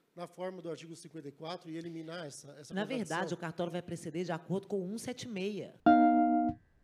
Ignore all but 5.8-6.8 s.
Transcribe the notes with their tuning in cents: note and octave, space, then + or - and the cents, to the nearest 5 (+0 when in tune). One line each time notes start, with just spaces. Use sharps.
B3 -20 D#4 +0 F5 +0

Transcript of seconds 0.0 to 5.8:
na forma do artigo 54 e eliminar essa essa Na verdade, o cartório vai proceder de acordo com o 176.